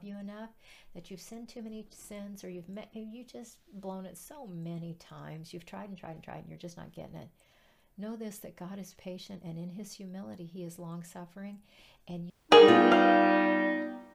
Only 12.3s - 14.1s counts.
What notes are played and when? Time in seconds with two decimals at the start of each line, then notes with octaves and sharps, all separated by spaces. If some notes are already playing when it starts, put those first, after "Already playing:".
12.52 G3 D#4 G#4 A#4
12.68 B3 F4
12.92 F5